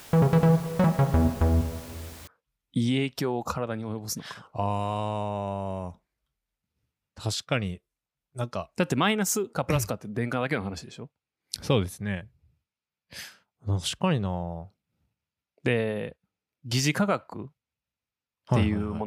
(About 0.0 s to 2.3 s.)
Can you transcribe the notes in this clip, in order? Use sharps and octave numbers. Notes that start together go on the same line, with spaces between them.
E3
C#3
E3
E3
F#3
E3
C#3
E2
E2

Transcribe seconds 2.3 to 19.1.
いい影響を体に及ぼすのか。ああ。確かに、なんか、だってマイナスかプラスかって電荷だけの話でしょ？そうですね。確かになで、疑似科学っていうもの。